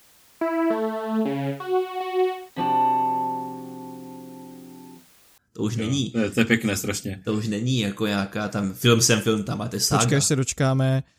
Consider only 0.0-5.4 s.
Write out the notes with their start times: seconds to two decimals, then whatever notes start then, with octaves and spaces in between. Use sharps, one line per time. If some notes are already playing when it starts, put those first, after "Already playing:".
0.41 E4
0.70 A3
1.25 C#3
1.60 F#4
2.00 F#4
2.56 C3 F3 D4 F#4 G5 A5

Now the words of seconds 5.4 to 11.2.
To už jo, není. To je, to je pěkné strašně. To už není jako nějaká tam film sem, film tam, a to je sága. Počkej, až se dočkáme